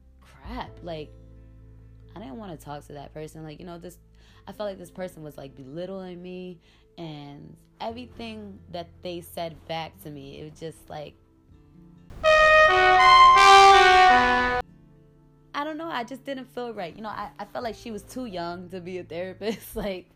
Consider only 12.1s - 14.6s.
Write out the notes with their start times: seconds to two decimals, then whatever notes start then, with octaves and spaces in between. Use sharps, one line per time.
12.24 D#5
12.69 F#4
12.99 C6
13.36 G4
13.73 F#4
14.10 B3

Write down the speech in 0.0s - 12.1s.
crap. Like, I didn't want to talk to that person. Like, you know, this, I felt like this person was like belittling me, and everything that they said back to me, it was just like,